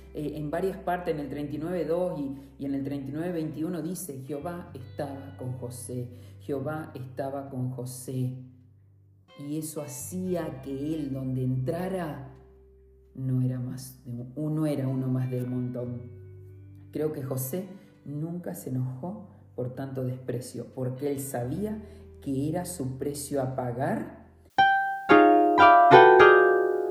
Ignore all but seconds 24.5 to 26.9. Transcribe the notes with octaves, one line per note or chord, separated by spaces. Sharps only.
G5
D#4 F4 G#4 C#5 F5
D5 E5 F5 G5 B5
F4 F#4 A4 B4 F#5 G5
G#4 D5 D#5 F6 G6